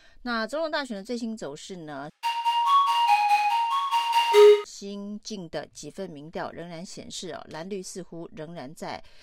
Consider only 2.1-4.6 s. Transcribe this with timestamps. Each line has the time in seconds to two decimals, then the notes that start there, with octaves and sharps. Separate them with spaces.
2.23 A#5
2.44 A#5
2.65 C#6
2.86 A#5
3.07 G#5
3.29 G#5
3.49 A#5
3.70 C#6
3.91 A#5
4.12 A#5
4.33 G#4